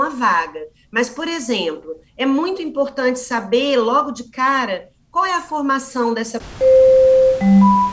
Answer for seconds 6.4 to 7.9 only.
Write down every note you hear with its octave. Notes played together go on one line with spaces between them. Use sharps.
C5
G3
B5